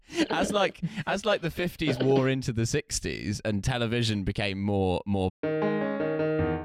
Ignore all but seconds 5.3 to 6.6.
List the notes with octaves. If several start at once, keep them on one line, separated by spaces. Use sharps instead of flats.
D#3
G#3
C#4
D#3
D#3
E2